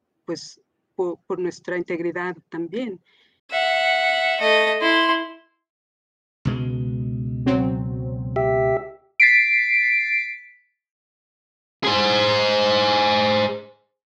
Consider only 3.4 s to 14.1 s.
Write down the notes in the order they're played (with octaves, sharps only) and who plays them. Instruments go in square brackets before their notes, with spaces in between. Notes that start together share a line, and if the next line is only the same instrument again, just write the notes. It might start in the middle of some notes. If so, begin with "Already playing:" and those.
[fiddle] E5 F#5
A3 D#5
E4 C6
[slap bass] C#2 B2 G#3
[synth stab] F#3 C4
[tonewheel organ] G4 E5
[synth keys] A6 B6 C7 D7
[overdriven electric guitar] G#4 C5